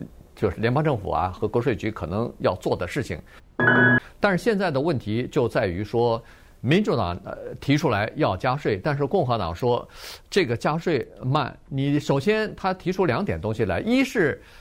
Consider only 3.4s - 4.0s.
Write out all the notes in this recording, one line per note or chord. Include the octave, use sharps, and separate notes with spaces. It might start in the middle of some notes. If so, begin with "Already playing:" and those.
B2 G#6
F#6
B2 G#6